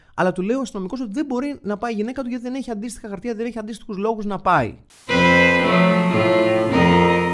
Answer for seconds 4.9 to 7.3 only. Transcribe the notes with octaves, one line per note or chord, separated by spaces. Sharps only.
F2 B4 C5
F3 F#3 A3
A2 F4
F2 A#4 D#5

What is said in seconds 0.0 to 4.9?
αλλά του λέει ο αστυνομικός ότι δεν μπορεί να πάει η γυναίκα του γιατί δεν έχει αντίστοιχα χαρτιά, δεν έχει αντίστοιχους λόγους να πάει.